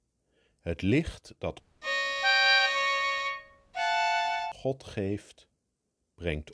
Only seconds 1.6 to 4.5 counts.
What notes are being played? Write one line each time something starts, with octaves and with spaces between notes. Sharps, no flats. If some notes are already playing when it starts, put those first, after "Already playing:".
C#5 D#5
G5
C#6
F5 F#5 A5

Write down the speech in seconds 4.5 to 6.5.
God geeft, brengt